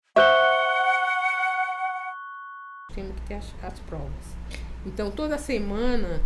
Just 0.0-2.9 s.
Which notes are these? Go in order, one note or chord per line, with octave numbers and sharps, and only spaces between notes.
C5 E5 F#5 C#6 F#6 G7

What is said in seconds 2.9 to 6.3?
temos que ter as, as, provas. Então, toda semana